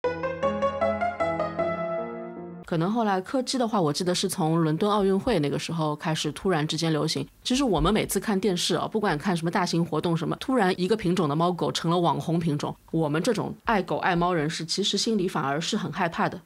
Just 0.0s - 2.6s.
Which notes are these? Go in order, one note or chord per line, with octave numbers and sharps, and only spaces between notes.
E3 B4
C5
G#3 C#5
C#5
G#3 E5
F5
E3 E5
D#5
F3 E5
A#3
F3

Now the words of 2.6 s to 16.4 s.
可能后来柯基的话，我记得是从伦敦奥运会那个时候开始突然之间流行。其实我们每次看电视啊，不管看什么大型活动什么，突然一个品种的猫狗成了网红品种，我们这种爱狗爱猫人士，其实心里反而是很害怕的。